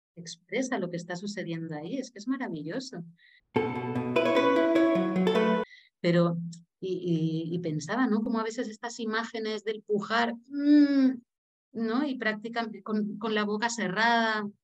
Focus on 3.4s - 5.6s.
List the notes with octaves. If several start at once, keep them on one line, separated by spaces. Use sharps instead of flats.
B2 A4
B2
B2
E4 B4
C#5
C#4 B4
E4
E4 C#5
F#3
F#3
A4
A3 B4